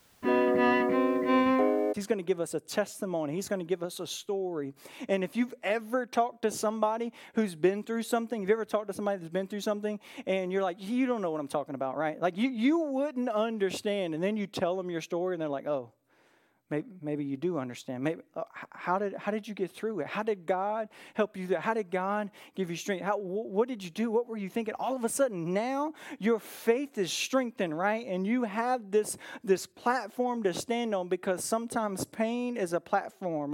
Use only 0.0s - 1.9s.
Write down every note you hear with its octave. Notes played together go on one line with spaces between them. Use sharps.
B3 C#4 F#4 B4 D#5
B3
C4
C4
D#4 G#4 C5 D#5 F#5